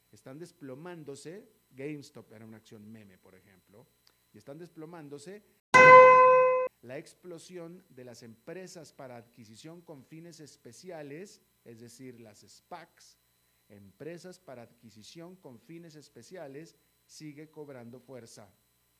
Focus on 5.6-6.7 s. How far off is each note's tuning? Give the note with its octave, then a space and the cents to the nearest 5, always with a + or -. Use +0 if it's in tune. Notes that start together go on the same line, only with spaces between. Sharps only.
C5 -40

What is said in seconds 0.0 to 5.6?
están desplomándose, GameStop era una acción meme, por ejemplo, y están desplomándose,